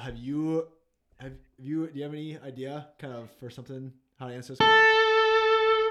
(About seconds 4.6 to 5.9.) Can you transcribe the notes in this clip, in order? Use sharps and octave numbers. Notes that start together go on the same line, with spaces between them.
A4